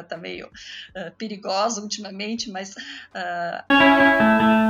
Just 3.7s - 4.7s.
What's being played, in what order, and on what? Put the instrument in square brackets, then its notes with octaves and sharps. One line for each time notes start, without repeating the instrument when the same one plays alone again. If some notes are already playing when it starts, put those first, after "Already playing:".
Already playing: [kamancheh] C#4 [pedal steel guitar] C#5
[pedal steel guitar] E4
E4
A3
A3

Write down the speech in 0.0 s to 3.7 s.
está meio uh, perigosa ultimamente, mas uh,